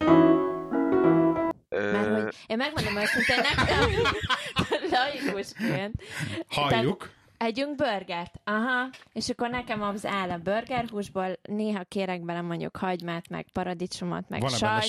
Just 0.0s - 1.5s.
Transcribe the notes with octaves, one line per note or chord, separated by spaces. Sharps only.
D#4
E3 C#4 E4 F#4 C#5
A#3 C#4 E4 A#4 E5
F#4
E3 E4
E4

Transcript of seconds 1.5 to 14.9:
Ö, Mert hogy én megmondom őszintén, nekem laikusként. Halljuk. Együnk burgert, aha, és akkor nekem az áll a burgerhúsból, néha kérek bele mondjuk hagymát, meg paradicsomot, meg benne sajtot.